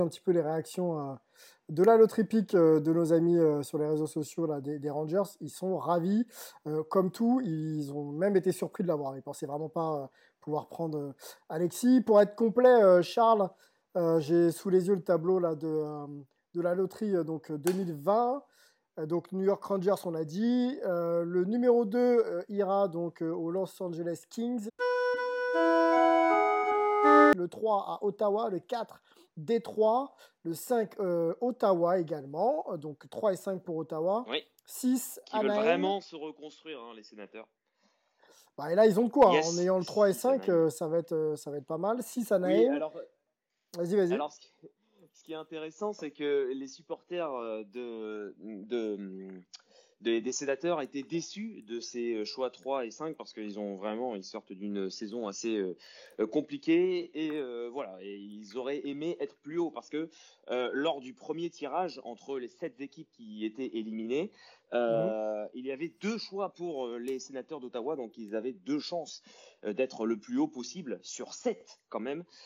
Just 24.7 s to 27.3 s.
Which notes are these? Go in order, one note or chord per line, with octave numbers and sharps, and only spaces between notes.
B4
B4
E4
F#5
G#4
G#4
D4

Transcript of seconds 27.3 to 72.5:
Le 3 à Ottawa. Le 4 Détroit. Le 5 Ottawa également. Donc 3 et 5 pour Ottawa. Oui. 6 Qui veulent vraiment se reconstruire, hein, les sénateurs. Bah, et là, ils ont de quoi hein. En ayant le 3 et 5, ça, va être, ça va être pas mal. 6 Anaheim. Oui, alors... Vas-y, vas-y. Alors, ce qui est intéressant, c'est que les supporters de, de, des, sénateurs étaient déçus de ces choix 3 et 5 parce qu'ils ont vraiment, ils sortent d'une saison assez euh, compliquée et euh, voilà, et ils auraient aimé être plus haut parce que euh, lors du premier tirage entre les sept équipes qui étaient éliminées, euh, il y avait deux choix pour euh, les sénateurs d'Ottawa, donc ils avaient deux chances euh, d'être le plus haut possible sur sept quand même,